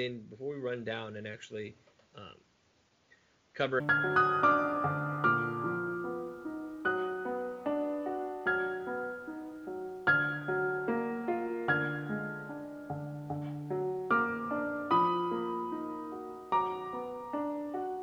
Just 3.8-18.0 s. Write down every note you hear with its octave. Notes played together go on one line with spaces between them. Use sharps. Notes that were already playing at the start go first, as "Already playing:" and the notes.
Already playing: D3
F6 G#6
F#3
D#6 F#6
D4 D6 F6
D3
A#2 D6 F6
F3
B3
D#4
F#3 D#6 F#6
B3
D4
F#4
F#3 F6 G#6
B3
D#4
F#3
D3 F6 G#6
F#3
A#3
F4
D3 F6 G#6
G#3
D4
D3
D3
F#3
A#3 D6 F6
D4
F3 B5 D#6
A#3
D#4
F#4
F#3 A#5 D6
B3
D4
F#4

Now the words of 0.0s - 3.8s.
in before we run down and actually um, cover